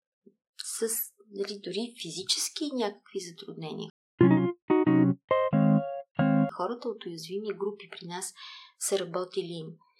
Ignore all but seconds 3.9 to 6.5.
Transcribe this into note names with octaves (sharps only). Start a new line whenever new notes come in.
C3 F#3 C#4 F4
D#4
F4
D#4 F#4
C3 F#3 C#4 D#4 F#4
C5 D#5
D#3 G#3 C4 C#5 F5
D#3 G#3 C4 C#5 F5